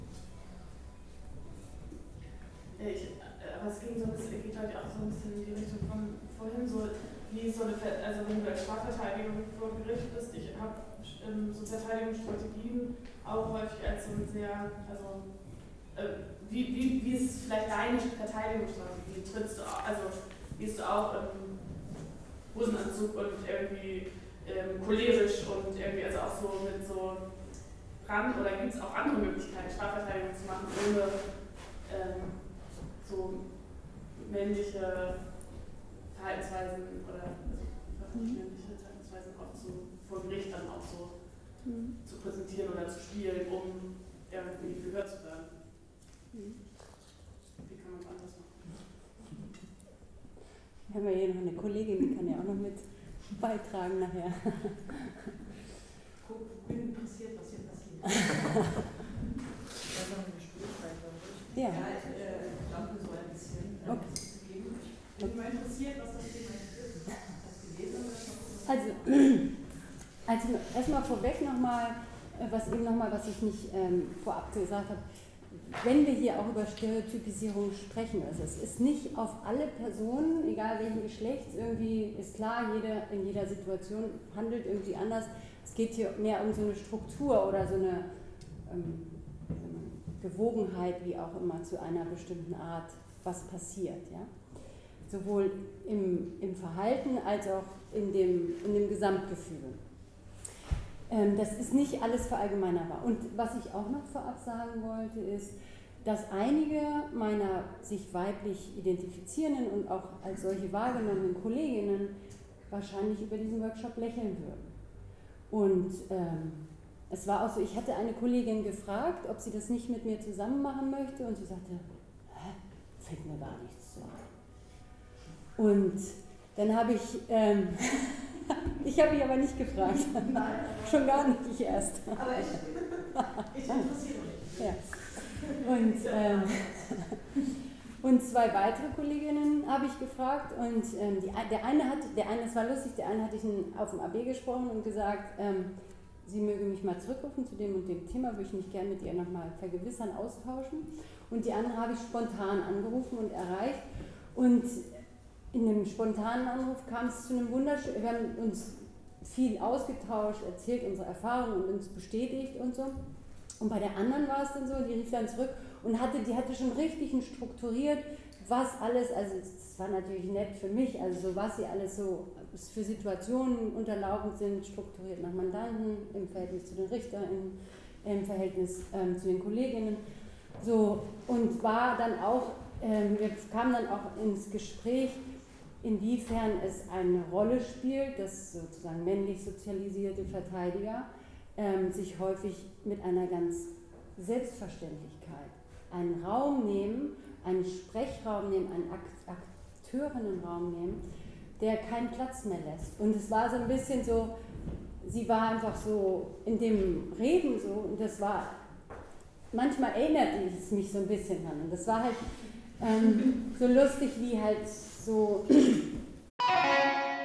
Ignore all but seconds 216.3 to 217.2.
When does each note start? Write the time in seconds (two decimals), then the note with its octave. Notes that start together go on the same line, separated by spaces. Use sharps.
216.40 B4
216.48 F#4
216.56 F4
216.64 C#4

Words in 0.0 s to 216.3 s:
Ich, äh, aber es ging so ein bisschen, geht halt auch so ein bisschen in die Richtung von vorhin, so wie so eine, also wenn du als Strafverteidigung vor Gericht bist, ich habe ähm, so Verteidigungsstrategien auch häufig als so ein sehr, also äh, wie, wie, wie ist vielleicht deine Verteidigungsstrategie? Trittst du auch, also gehst du auch im Hosenanzug und irgendwie ähm, cholerisch und irgendwie also auch so mit so Rand oder gibt es auch andere Möglichkeiten, Strafverteidigung zu machen, ohne ähm, so männliche Verhaltensweisen oder also, mhm. männliche Verhaltensweisen auch so vor Gericht dann auch so mhm. zu präsentieren oder zu spielen, um irgendwie gehört zu werden. Mhm. Wie kann man es anders machen? Wir haben ja hier noch eine Kollegin, die kann ja auch noch mit beitragen nachher. Ich bin interessiert, was hier passiert. Das ist noch eine ich. Ja. Ja, ich äh, glaube so ein bisschen. äh, Okay. was zu geben. Ich bin mal interessiert, was das Thema ist. Das gelesen Also, also erstmal vorweg nochmal, was eben nochmal, was ich nicht ähm, vorab gesagt habe. Wenn wir hier auch über Stereotypisierung sprechen, also es ist nicht auf alle Personen, egal welchen Geschlechts, irgendwie ist klar, jeder in jeder Situation handelt irgendwie anders. Es geht hier mehr um so eine Struktur oder so eine ähm, Gewogenheit, wie auch immer, zu einer bestimmten Art, was passiert. Ja? Sowohl im, im Verhalten als auch in dem, in dem Gesamtgefühl. Ähm, das ist nicht alles verallgemeinerbar. Und was ich auch noch vorab sagen wollte, ist, dass einige meiner sich weiblich identifizierenden und auch als solche wahrgenommenen Kolleginnen wahrscheinlich über diesen Workshop lächeln würden. Und ähm, es war auch so, ich hatte eine Kollegin gefragt, ob sie das nicht mit mir zusammen machen möchte und sie sagte, Hä? fällt mir gar nichts zu ein. Und dann habe ich, ähm, ich habe mich aber nicht gefragt, Nein, schon gar nicht ich erst. aber ich, ich interessiere mich. Ja. Und, ähm, und zwei weitere Kolleginnen habe ich gefragt und ähm, die, der eine hat, der eine, es war lustig, der eine hatte ich auf dem AB gesprochen und gesagt, ähm, sie möge mich mal zurückrufen zu dem und dem Thema, würde ich mich gerne mit ihr nochmal vergewissern, austauschen. Und die andere habe ich spontan angerufen und erreicht. Und in dem spontanen Anruf kam es zu einem wunderschönen, wir haben uns viel ausgetauscht, erzählt unsere Erfahrungen und uns bestätigt und so. Und bei der anderen war es dann so, die rief dann zurück und hatte, die hatte schon richtig strukturiert, was alles, also es war natürlich nett für mich, also so was sie alles so für Situationen unterlaufen sind, strukturiert nach Mandanten, im Verhältnis zu den Richtern, im, Verhältnis ähm, zu den Kolleginnen. So, und war dann auch, ähm, wir kamen dann auch ins Gespräch, inwiefern es eine Rolle spielt, dass sozusagen männlich sozialisierte Verteidiger ähm, sich häufig mit einer ganz Selbstverständlichkeit einen Raum nehmen, einen Sprechraum nehmen, einen Akt Akteurinnenraum nehmen, der keinen Platz mehr lässt. Und es war so ein bisschen so, sie war einfach so in dem Reden so und das war, manchmal erinnerte es mich so ein bisschen an. Und das war halt ähm, so lustig wie halt so,